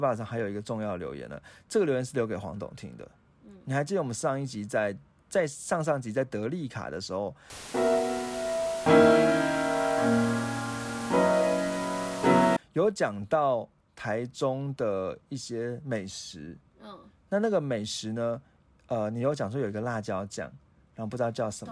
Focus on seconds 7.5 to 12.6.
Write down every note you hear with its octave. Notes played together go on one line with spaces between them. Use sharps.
B3 F#4 A#4 E5
D#3 A#3 C#4 E4
A#2 A#3 C#4
F#3 C#4 E4 B4 D#5
C#3 F#3 B3 E4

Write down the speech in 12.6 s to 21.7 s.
有讲到台中的一些美食。嗯，那那个美食呢？呃，你有讲说有一个辣椒酱，然后不知道叫什么。